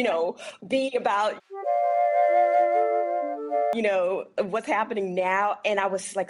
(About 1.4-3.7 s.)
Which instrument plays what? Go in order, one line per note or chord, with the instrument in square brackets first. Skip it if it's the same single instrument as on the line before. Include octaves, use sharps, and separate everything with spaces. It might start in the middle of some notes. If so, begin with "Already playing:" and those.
[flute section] G4
C5 D5 F5
C5
C5
C5
F4
C5
F4
A4
F4
C5
D4
A4
A4 D5 F5